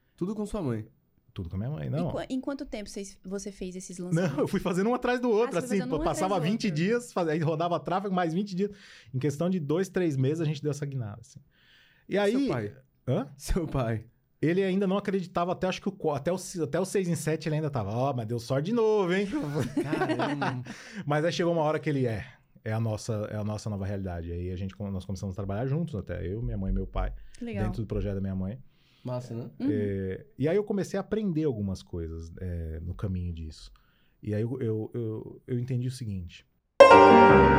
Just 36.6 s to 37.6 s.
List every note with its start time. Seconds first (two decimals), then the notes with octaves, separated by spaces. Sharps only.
36.80 C5
36.91 G2 G4 A#4
37.10 G3 A#3
37.29 C#2